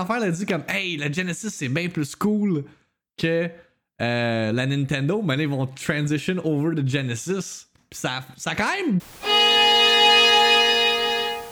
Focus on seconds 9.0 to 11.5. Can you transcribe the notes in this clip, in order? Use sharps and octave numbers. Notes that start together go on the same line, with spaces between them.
A#3 G#4 G#5 D#6 A6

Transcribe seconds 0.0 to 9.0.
frère a dit comme hey, la Genesis c'est bien plus cool que euh, la Nintendo, maintenant ils vont transition over to Genesis. Ça, ça a quand même